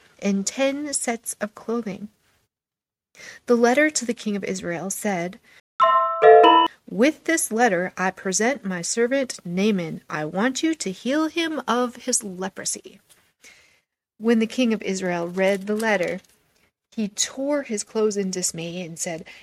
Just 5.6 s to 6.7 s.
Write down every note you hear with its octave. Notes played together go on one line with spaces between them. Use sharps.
E5 C6 E6
A4 B4 D#5 F5
E4 A#4 A#5 B5 F#7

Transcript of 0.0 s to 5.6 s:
and 10 sets of clothing. The letter to the king of Israel said,